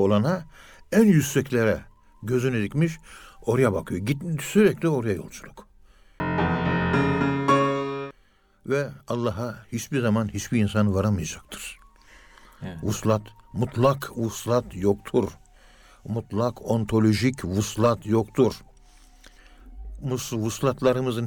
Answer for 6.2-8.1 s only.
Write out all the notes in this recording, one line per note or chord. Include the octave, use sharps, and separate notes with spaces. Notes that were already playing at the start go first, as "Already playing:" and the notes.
Already playing: F1
E2
F1
C#3
C#3
C#3 C#5 C#6